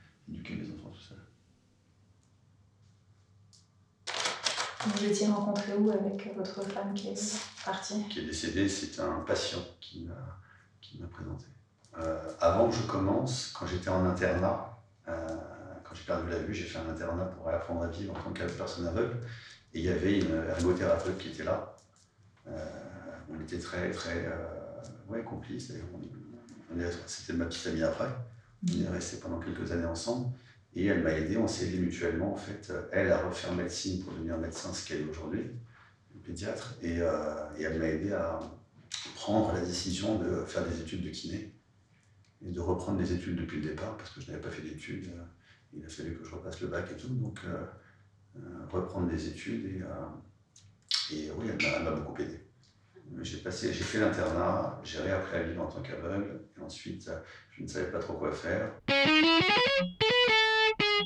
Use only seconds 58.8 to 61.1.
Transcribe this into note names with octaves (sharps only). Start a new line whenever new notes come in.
C#4
D#4
E4
F#4
G#4
B4
C#5
A4
B4
A4
G#4